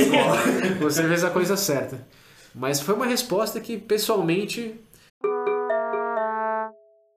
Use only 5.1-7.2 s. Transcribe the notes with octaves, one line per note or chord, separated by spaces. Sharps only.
B3 G#4
G#4
A#3 E5
G#4
A3 E5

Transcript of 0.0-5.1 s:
escola. Você fez a coisa certa. Mas foi uma resposta que, pessoalmente,